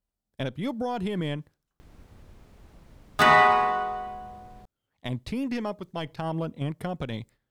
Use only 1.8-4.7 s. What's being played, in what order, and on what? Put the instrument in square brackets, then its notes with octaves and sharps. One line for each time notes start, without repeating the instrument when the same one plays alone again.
[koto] G#3 F#4 B4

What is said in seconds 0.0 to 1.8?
And if you brought him in